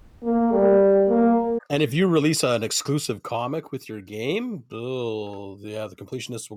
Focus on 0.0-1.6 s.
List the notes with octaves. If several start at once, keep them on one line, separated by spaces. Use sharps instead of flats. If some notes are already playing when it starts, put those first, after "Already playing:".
A#3
G3
A#3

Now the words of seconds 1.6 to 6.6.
And if you release an exclusive comic with your game, oh yeah, the completionists will